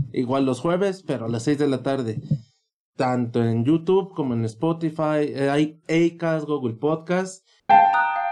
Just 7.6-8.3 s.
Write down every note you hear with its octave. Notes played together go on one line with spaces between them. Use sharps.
F5 G5 A5
A#5 D#6 F#6
F5